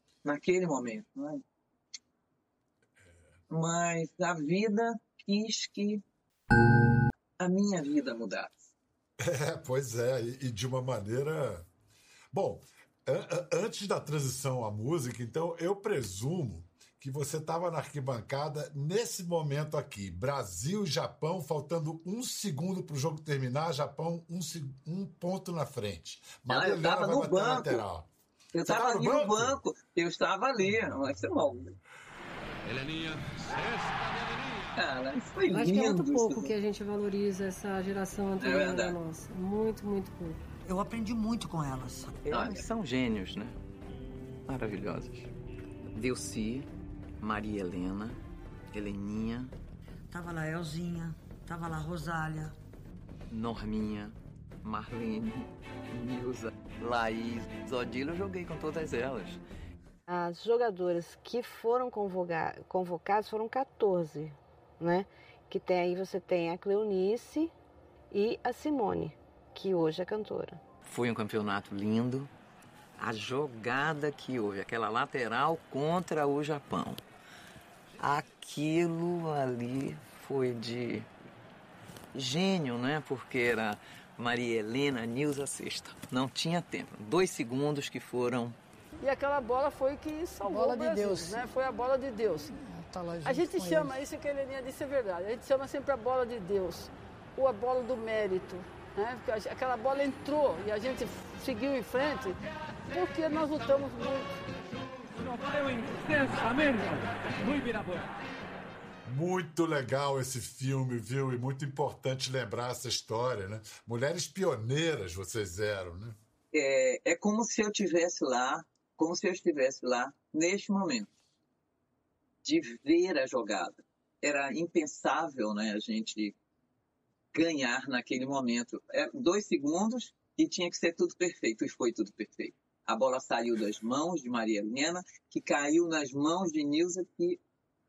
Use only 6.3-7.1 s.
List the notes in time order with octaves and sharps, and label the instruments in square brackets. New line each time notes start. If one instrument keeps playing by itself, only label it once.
[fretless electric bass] C#2 A#2 A#3 [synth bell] G#5 F#6 G6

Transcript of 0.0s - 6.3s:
naquele momento. Né? Mas a vida quis que